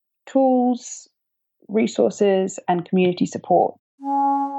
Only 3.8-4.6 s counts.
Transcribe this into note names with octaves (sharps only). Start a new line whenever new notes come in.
C#4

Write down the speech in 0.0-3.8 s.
tools resources and community support